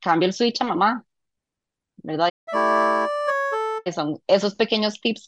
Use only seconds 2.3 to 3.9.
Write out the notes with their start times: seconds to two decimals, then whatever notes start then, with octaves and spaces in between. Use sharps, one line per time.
2.48 E5
2.53 A3 E4 G4 D5
3.28 C#5
3.52 A4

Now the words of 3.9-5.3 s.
Y son esos pequeños tips